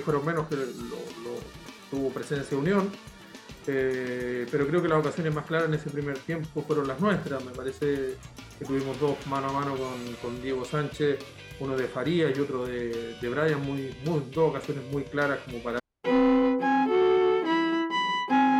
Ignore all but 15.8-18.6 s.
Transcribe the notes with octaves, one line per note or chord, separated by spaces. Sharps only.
C4 B4
C4 G#5
F#4 A4
E4 B5
B5
C4 G#5